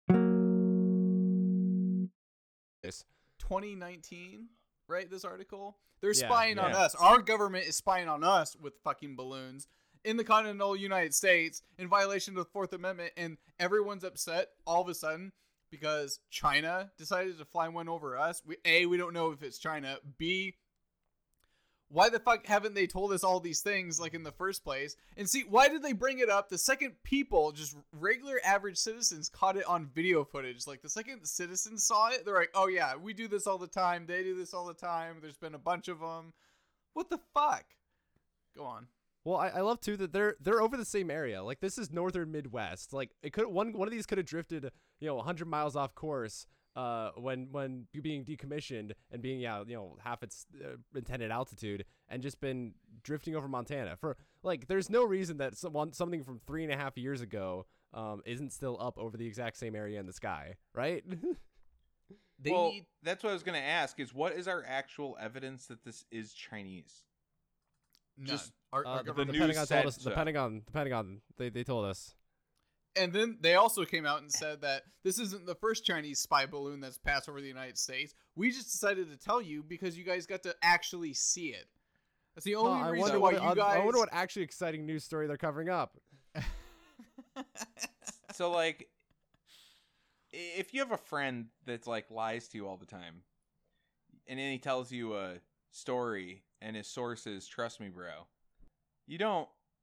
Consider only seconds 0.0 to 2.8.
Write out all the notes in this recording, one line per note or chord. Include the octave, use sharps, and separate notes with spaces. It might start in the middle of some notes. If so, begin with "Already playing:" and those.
F#3 A#3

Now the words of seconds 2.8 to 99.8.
race. 2019, right? This article. They're Yeah, spying on us. Our government is spying on us with fucking balloons in the continental United States in violation of the Fourth Amendment, and everyone's upset all of a sudden because China decided to fly one over us. We, a, we don't know if it's China. B, why the fuck haven't they told us all these things like in the first place? And see, why did they bring it up the second people, just regular average citizens, caught it on video footage? Like the second citizens saw it, they're like, oh yeah, we do this all the time. They do this all the time. There's been a bunch of them. What the fuck? Go on. Well, I, I love too that they're they're over the same area. Like this is northern Midwest. Like it could one one of these could have drifted, you know, 100 miles off course uh when when being decommissioned and being yeah, you know, half its uh, intended altitude and just been drifting over Montana. For like there's no reason that someone something from three and a half years ago um isn't still up over the exact same area in the sky, right? They well, need that's what I was going to ask is what is our actual evidence that this is Chinese? None. Just- Our- Uh, the, the government- news Pentagon said told us. The. Pentagon. The Pentagon. They they told us. And then they also came out and said that this isn't the first Chinese spy balloon that's passed over the United States. We just decided to tell you because you guys got to actually see it. That's the only Huh, I reason wonder why what, you I- guys. I wonder what actually exciting news story they're covering up. so like if you have a friend that's like lies to you all the time and then he tells you a story and his source is trust me bro you don't